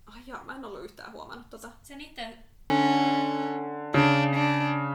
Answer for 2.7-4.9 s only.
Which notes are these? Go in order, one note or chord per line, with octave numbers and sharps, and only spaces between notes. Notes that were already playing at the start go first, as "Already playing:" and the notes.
Already playing: D3 C#4
C#3 D4
D4